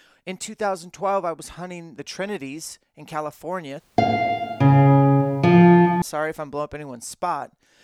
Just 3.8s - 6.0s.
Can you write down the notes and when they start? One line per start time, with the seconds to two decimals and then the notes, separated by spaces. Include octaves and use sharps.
3.98 F5
4.60 C#3
5.43 F3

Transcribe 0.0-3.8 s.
In 2012, I was hunting the Trinities in California.